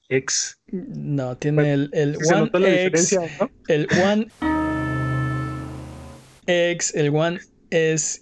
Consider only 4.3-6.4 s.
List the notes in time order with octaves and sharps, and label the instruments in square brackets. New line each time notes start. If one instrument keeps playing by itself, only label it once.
[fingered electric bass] D#2 C#4 [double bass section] C3 [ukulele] D#4 [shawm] A4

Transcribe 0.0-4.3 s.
X. No, tiene el, el ¿Se notó la One X, diferencia, no? el One